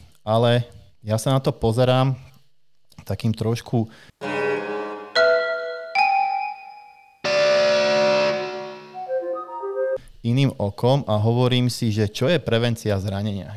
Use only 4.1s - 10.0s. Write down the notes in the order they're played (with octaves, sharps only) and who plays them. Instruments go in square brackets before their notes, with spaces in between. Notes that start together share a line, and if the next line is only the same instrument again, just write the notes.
[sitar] G2 C#3 G#3
G#2
[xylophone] B4 E5 F6
G5 G#5
[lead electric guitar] F#4 D5
[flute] F#5
C5
F4
D#6
A#5
G4
C5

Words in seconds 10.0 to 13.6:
iným okom a hovorím si, že čo je prevencia zranenia.